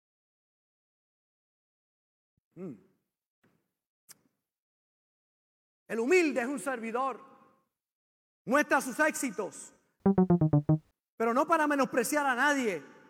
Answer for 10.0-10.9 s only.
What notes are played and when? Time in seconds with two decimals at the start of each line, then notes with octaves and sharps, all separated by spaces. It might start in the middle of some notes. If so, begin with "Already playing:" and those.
10.06 G3
10.18 F#3
10.30 F3
10.41 D#3
10.53 D3
10.69 D#3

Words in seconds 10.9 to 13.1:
pero no para menospreciar a nadie,